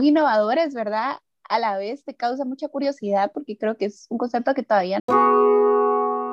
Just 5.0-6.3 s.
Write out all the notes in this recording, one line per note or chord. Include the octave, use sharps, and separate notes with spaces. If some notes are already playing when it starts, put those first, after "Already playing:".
B3 F#4 G#4